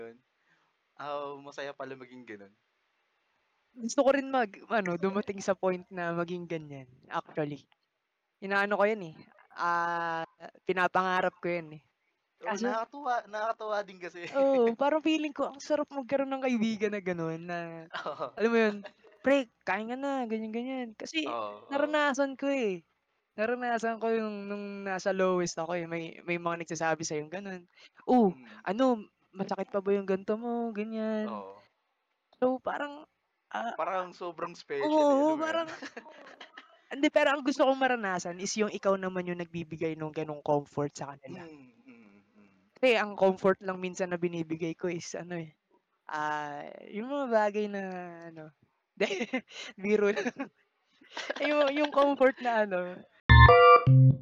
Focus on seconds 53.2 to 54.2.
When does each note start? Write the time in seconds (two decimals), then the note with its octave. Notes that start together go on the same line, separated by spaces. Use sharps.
53.30 D2 A#2 A#5 C6 A6
53.49 B4 F5 D6
53.87 C3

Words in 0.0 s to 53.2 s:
yun, ah, masaya pala maging gano'n. Gusto ko rin mag ano, dumating sa point na maging ganyan, actually. Inaano ko yan, eh, ah, pinapangarap ko yan, eh. Oo, Kaso nakakatuwa nakakatuwa din kasi. Oo, parang feeling ko ang sarap magkaroon ng kaibigan na gano'n, na Oo. alam mo yun, "Pre, kain ka na," ganyan, ganyan. Kasi Oo, naranasan ko, eh. Naranasan ko yung nung nasa lowest ako, eh, may may mga nagsasabi sa'yong gano'n, "Oh, Mm. ano, masakit pa ba yung ganito mo?" Ganyan. Oo. So, parang, ah Parang sobrang special, eh, oo, alam mo yun? parang hindi, pero ang gusto kong maranasan is yung ikaw naman yung nagbibigay nung gano'ng comfort sa kanila. Mm, mm, mm. Kasi ang comfort lang minsan na binibigay ko is ano, eh, ah, yung mga bagay na ano, biro lang. Yung yung comfort na ano,